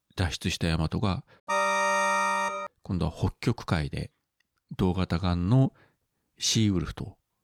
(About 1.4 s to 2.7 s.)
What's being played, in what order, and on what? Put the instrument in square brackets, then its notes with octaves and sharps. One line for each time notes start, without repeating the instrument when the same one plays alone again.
[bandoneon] G3 A#5 D6 D#6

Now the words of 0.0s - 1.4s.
脱出したヤマトが、